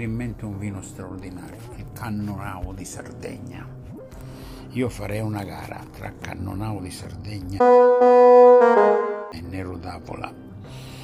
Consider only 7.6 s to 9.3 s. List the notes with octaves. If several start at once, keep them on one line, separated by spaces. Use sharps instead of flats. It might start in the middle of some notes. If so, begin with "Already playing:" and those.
Already playing: B3
B3
A#3
G#3